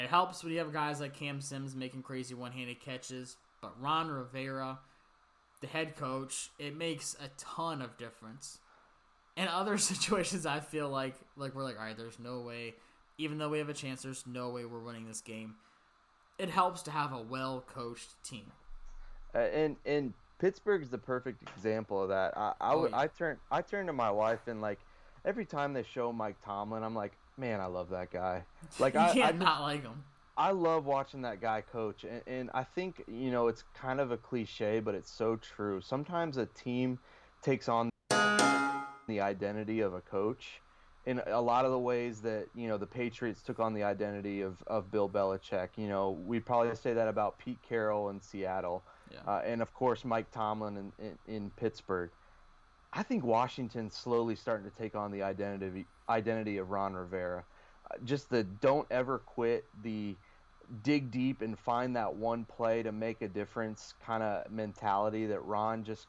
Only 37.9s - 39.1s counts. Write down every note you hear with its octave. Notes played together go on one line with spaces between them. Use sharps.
G#3
C#3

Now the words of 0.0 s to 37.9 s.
it helps when you have guys like Cam Sims making crazy one handed catches. But Ron Rivera, the head coach, it makes a ton of difference. In other situations, I feel like like we're like, all right, there's no way, even though we have a chance, there's no way we're winning this game. It helps to have a well coached team. Uh, and and is the perfect example of that. I I, Oh, would- yeah. I turn I turn to my wife and like every time they show Mike Tomlin, I'm like, man, I love that guy. Like you I, I can't just- not like him. I love watching that guy coach, and, and I think you know it's kind of a cliche, but it's so true. Sometimes a team takes on